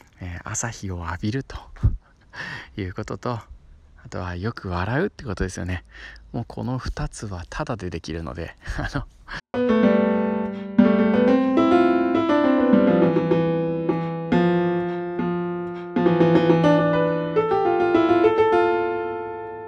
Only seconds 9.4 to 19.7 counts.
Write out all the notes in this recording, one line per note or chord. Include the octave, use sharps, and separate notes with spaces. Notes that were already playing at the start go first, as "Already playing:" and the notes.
B3
A3
G3
G3
A3
A3
B3
C4
E4
F4
E4
D4
C4
B3
G3
F3
E3
E3
E3
E3
F3
F3
F3
E3
E3
E3
E3
D4
D4
B4
A4
G4
F4
F4
E4
F4
A4
A4
F4